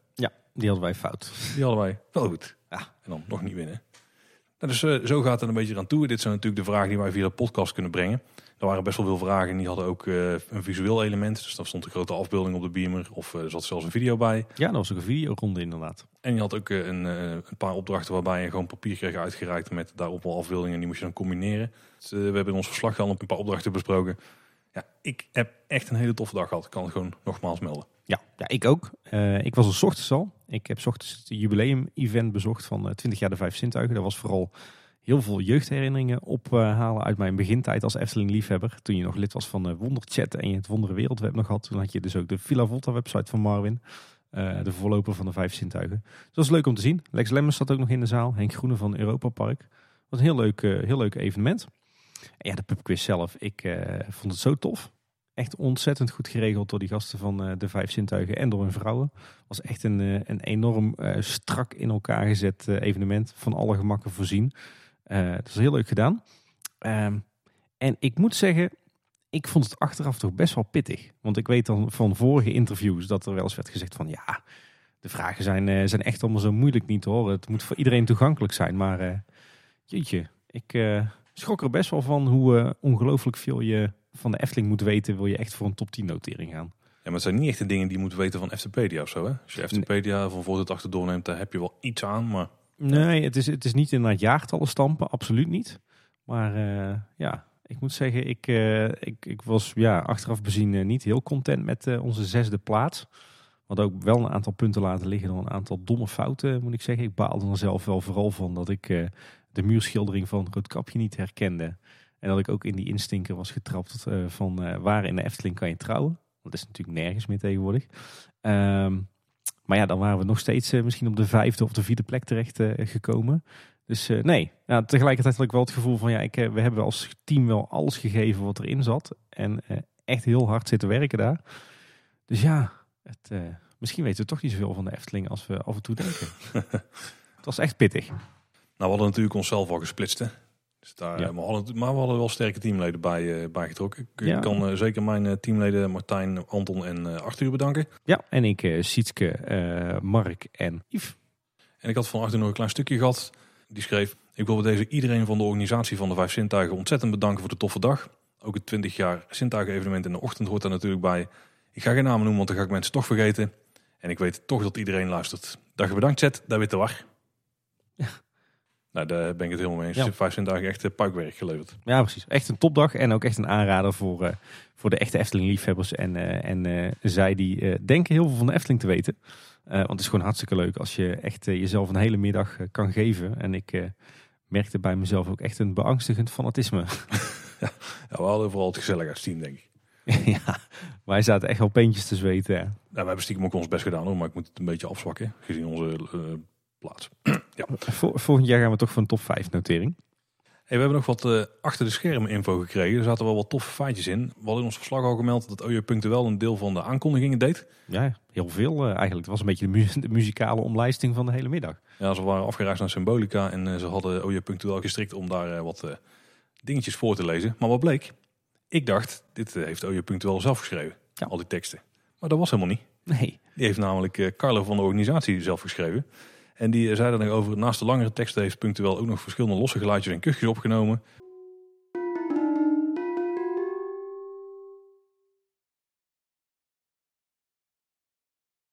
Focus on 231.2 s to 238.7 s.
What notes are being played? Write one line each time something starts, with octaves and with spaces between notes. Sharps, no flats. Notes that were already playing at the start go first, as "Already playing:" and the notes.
Already playing: F#4
F4
E4
D4
D#4
D#4
F4
F4
F#4
G4